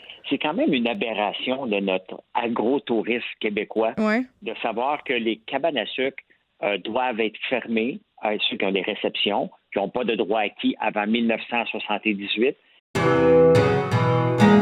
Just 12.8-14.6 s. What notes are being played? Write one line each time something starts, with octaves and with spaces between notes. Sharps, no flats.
E2 C3 E3
C#3 F#3
B2 E3
E2 G#3 A#3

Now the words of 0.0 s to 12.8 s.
c'est quand même une aberration de notre agro-tourisme québécois de savoir que les cabanes à sucre euh, doivent être fermées à ceux qui ont des réceptions, qui n'ont pas de droit acquis avant 1978,